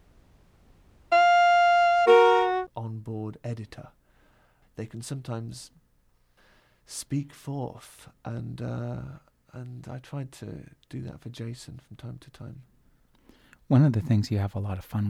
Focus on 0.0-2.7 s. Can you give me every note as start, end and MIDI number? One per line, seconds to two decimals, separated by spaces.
1.12 2.03 77
2.07 2.60 66
2.07 2.43 70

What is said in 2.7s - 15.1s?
on-board editor, they can sometimes speak forth and. Uh, and I tried to do that for Jason from time to time. One of the things you have a lot of fun